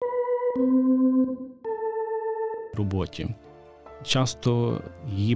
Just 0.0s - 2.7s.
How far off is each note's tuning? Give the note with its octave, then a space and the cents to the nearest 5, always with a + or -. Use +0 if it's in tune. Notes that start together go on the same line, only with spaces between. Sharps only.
B4 -10
C4 -20
A4 +15